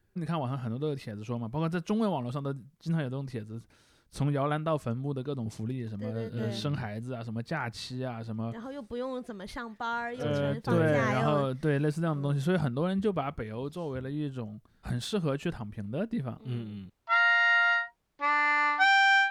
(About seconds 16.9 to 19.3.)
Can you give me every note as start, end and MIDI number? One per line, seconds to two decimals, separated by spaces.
17.10 17.82 77
17.10 17.82 82
18.22 18.78 62
18.80 19.25 79